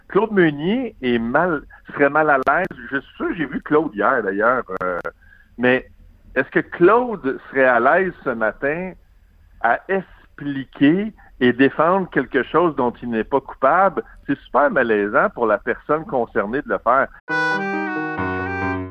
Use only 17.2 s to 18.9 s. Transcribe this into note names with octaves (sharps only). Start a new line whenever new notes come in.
D#3 B4
G3
G4
D#4
F#4
D#3
F#2 F#4
F#2
G4
F#2